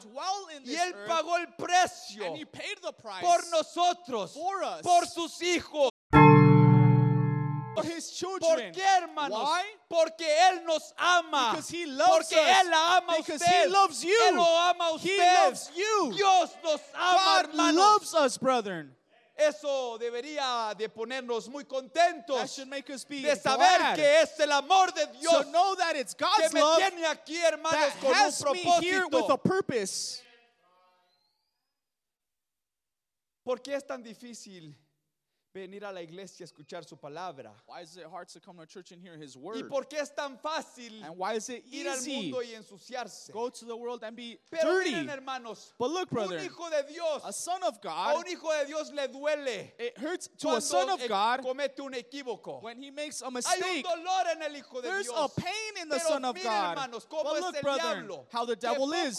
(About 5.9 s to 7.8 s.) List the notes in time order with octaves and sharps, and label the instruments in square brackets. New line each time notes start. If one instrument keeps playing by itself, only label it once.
[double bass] B2 F#3 [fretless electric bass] D3 [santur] A4 G#5 C6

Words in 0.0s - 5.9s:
to dwell in Y él earth. pagó el precio and he paid the price por nosotros, for us, por sus hijos.